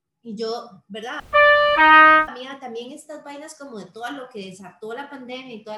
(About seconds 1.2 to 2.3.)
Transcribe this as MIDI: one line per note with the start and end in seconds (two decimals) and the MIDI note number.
1.34 1.73 74
1.76 2.17 63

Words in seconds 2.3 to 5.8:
A mí también estas vainas como de todo lo que desató la pandemia y todas